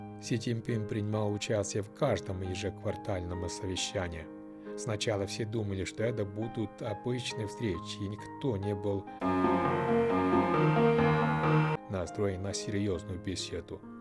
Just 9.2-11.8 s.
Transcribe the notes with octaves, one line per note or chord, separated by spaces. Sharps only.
F#2
F3
F#1
A#3
F#2
F3
D#3
A#3
D#2
D#2
D#3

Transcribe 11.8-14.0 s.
настроен на серьезную беседу.